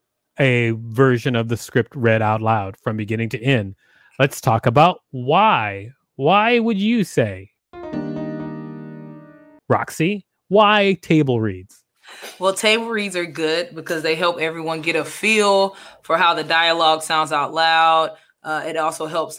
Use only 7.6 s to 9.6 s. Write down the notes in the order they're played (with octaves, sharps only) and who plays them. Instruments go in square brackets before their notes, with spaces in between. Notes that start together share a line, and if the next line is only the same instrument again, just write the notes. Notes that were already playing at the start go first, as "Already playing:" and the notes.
[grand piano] F4
D#4
[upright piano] D#3 G3 A#3 [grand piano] D4
[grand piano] D#4
D#4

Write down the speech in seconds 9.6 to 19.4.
Roxy? Why table reads? Well, table reads are good because they help everyone get a feel for how the dialogue sounds out loud. Uh, it also helps